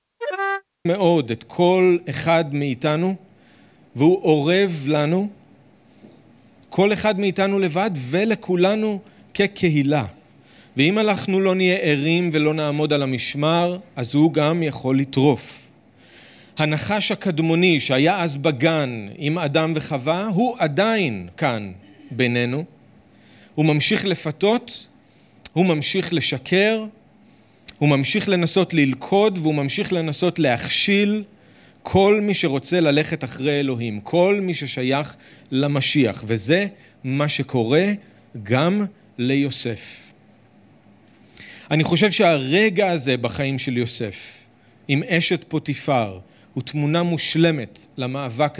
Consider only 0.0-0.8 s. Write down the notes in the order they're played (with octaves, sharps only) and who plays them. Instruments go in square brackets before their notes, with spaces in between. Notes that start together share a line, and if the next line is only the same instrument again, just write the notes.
[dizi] A#4
D5
F#4
G4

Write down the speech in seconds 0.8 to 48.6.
מאוד, את כל אחד מאיתנו, והוא אורב לנו, כל אחד מאיתנו לבד ולכולנו כקהילה. ואם אנחנו לא נהיה ערים ולא נעמוד על המשמר, אז הוא גם יכול לטרוף. הנחש הקדמוני שהיה אז בגן עם אדם וחווה, הוא עדיין כאן בינינו. הוא ממשיך לפתות, הוא ממשיך לשקר, הוא ממשיך לנסות ללכוד והוא ממשיך לנסות להכשיל כל מי שרוצה ללכת אחרי אלוהים, כל מי ששייך למשיח, וזה מה שקורה גם ליוסף. אני חושב שהרגע הזה בחיים של יוסף, עם אשת פוטיפר, הוא תמונה מושלמת למאבק